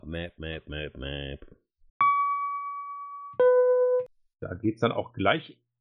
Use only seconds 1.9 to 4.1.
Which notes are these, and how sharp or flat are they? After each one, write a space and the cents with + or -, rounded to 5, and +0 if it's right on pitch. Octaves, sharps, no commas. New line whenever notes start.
C#6 +45
B4 +20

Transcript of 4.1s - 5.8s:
Da geht's dann auch gleich